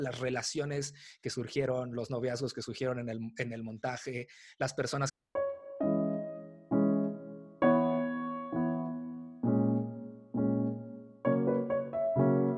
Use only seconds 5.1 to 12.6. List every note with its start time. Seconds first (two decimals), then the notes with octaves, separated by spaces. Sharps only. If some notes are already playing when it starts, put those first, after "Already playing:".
5.35 C#5
5.80 E3 G#3 C#4 D#5
6.71 E3 G#3 C#4
7.62 E3 B3 C#5
8.52 E3 B3
9.43 A#2 G#3 C#4
10.34 A#2 G#3 C#4
11.25 C#3 F#3 A#3 C#4 C#5
11.47 B4
11.70 C#5
11.93 E5
12.16 C#3 F#3 A#3 C#4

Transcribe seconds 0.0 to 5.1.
Las relaciones que surgieron, los noviazgos que surgieron en el, en el montaje, las personas